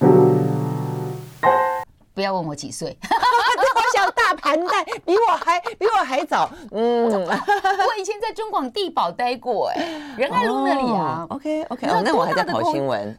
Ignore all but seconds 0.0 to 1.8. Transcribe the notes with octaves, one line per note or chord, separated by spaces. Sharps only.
B2 D3 F3 F#3 G4
C5 F#5 G#5 A5 C6 A#6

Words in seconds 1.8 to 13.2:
不要问我几岁。我想大盘带 比我还比我还早。嗯，我以前在中广地堡待过，哎，仁爱路那里啊。OK OK，那我还在跑新闻。